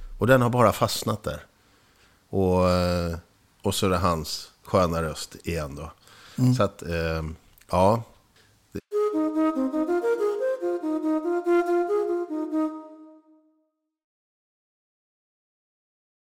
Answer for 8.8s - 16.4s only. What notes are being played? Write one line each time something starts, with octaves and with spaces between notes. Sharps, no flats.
G#4
D#4
D#4
C4
D#4
F4
A#4
G#4
C5
F4
D#4
D#4
F4
F4
F4
G#4
F4
D#4
D#4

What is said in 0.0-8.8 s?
Och den har bara fastnat där. Och, eh, och så är det hans sköna röst igen då. Mm. Så att, eh, ja, det,